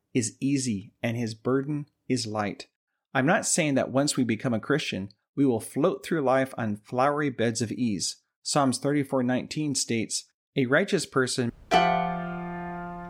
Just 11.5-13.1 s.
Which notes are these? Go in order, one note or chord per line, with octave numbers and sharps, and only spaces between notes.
F3 F4 G4 E5 F#5